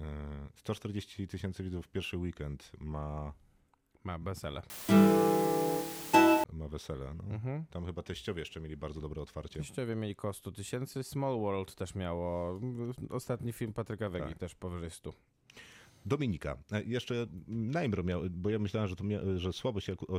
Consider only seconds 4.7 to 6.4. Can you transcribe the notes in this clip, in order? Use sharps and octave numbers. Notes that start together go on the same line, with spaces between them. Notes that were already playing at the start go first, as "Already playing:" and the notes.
D3 E3 G3 E4
E4 F#4 D#5 A5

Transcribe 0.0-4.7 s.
140 tysięcy widzów w pierwszy weekend ma, Ma wesele.